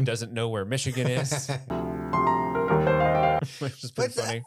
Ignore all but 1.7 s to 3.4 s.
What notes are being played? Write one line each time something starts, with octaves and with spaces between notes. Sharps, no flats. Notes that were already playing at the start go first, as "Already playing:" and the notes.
Already playing: D2 C3 F3
D2 C3 F3 C6
A#5
A#4
D#2 D#3 G3 A#4
C5
F5
D#5
G5
F5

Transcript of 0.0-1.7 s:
She doesn't know where Michigan is,